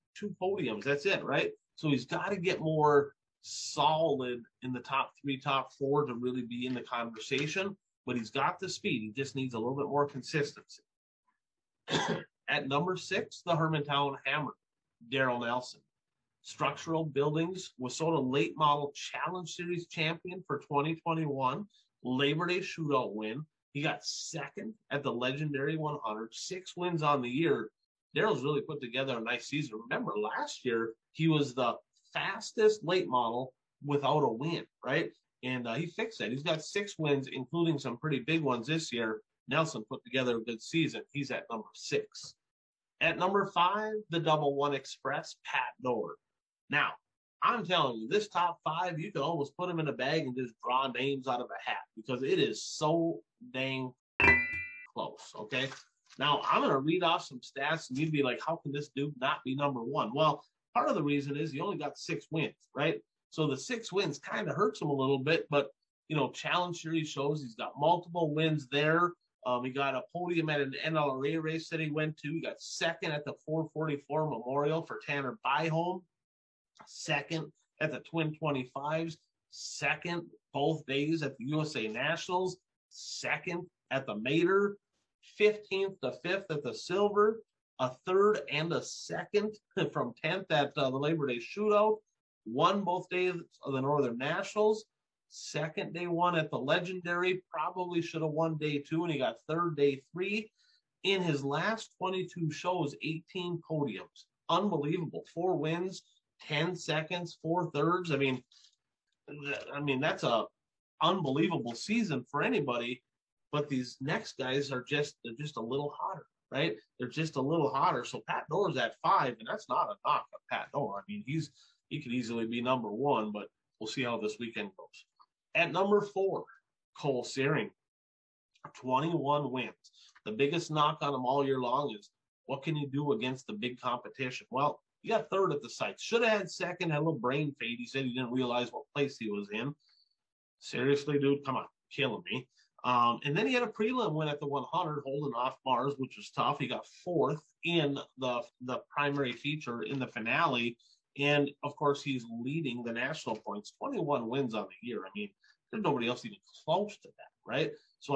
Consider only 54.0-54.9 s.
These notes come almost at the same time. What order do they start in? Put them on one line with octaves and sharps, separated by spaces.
E7 D7 B6